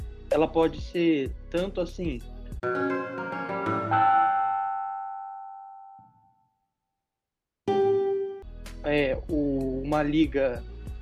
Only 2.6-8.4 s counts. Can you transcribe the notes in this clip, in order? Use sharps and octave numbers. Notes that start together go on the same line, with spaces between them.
B2
C#4
C5
A#3
C#4
G3
A2
G5 A5 E6 F#6
G4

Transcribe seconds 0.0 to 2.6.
Ela pode ser tanto assim